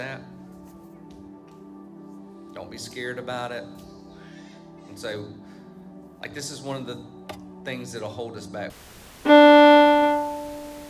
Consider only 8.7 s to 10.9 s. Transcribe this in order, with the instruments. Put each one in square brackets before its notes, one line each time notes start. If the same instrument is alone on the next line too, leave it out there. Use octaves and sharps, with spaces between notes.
[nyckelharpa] D4